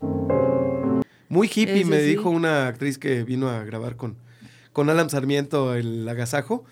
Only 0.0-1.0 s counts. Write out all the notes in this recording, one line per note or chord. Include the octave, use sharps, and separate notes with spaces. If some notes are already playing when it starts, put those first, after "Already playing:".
Already playing: F#2 D#3 A3 C4
C3 F#3 C#4 G#4 C5
C3 F#3 A3 C4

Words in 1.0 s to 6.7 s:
Muy hippie, Ese me sí. dijo una actriz que vino a grabar con, con Alan Sarmiento el agasajo.